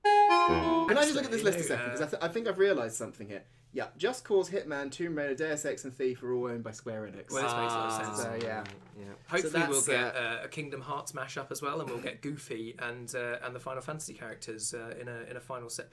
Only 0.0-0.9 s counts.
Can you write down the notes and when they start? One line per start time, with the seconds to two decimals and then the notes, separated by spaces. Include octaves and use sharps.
0.05 G#4
0.30 F4
0.48 E2
0.62 E4